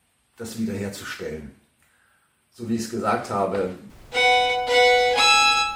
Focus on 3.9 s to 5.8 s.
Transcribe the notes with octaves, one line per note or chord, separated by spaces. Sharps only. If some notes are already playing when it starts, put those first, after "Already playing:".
B4 F#5
B4 F#5
G#5 E6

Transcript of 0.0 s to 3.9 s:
das wiederherzustellen. So wie ich es gesagt habe,